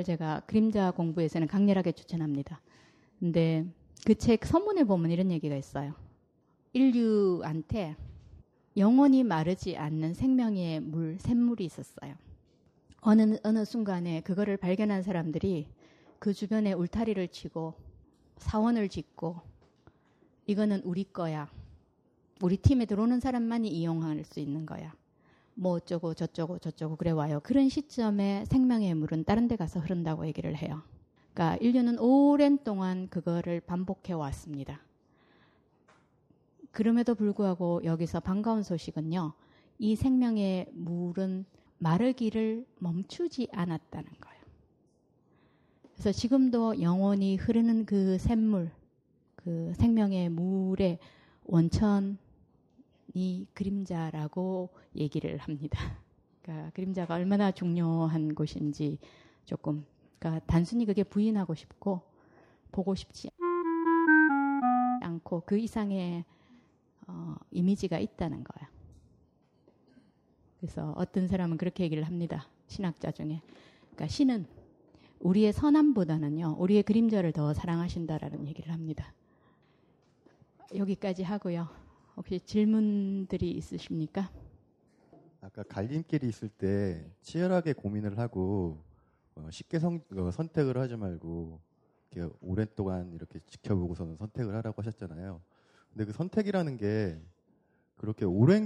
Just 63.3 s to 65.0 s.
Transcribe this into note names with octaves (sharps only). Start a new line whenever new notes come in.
F4
E4
E4
D#4
C#4
B3